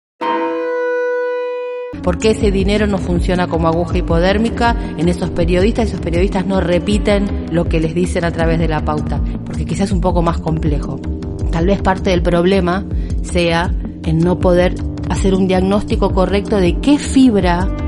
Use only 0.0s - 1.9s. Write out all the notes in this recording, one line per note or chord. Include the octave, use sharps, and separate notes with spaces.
E4 B4 A#5 C6